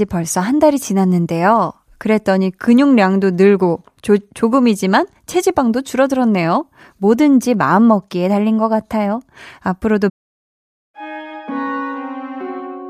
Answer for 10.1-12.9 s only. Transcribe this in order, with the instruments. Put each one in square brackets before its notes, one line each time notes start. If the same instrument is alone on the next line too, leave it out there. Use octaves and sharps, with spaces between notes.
[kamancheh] D#4 G#5
[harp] C#4 C#5 [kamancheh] B4 A#5
[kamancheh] C4
[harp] F#4